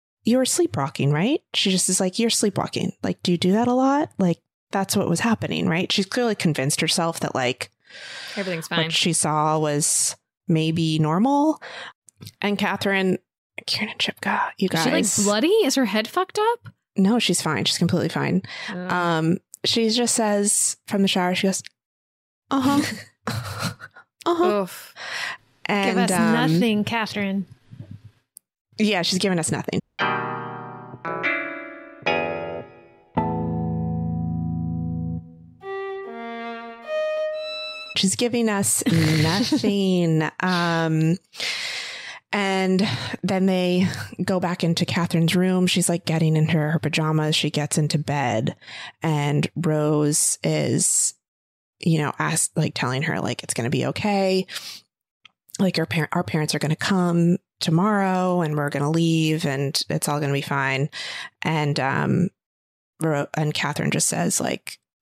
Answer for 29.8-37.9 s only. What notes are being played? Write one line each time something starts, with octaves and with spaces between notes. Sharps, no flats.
B2 D#3 G3 A#3 D5 G5
B1 E3
C#4 D4 E4 F4
G1 E2 C#4 D5 G#5 A#5
E2 A2 B3 E5 A5
G4
A#3
D#5
E6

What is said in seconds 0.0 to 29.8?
You're sleepwalking, right? She just is like, You're sleepwalking. Like, do you do that a lot? Like, that's what was happening, right? She's clearly convinced herself that, like, Everything's fine. what she saw was maybe normal. And Catherine, Kiernan Shipka, you Is guys. she like bloody? Is her head fucked up? no, she's fine. She's completely fine. Um, she just says from the shower, she goes, uh huh. uh huh. And Give us um, nothing, Catherine. Yeah, she's giving us nothing.